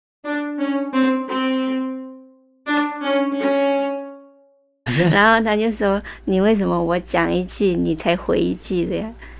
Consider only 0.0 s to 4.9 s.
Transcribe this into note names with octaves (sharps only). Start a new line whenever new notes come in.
D4
C#4
C4
C4
D4
C#4
C#4